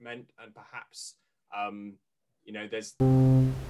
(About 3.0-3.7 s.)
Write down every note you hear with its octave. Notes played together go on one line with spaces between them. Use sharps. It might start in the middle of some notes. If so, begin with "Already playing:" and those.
Already playing: C3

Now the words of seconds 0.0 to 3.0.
meant, and perhaps um, you know there's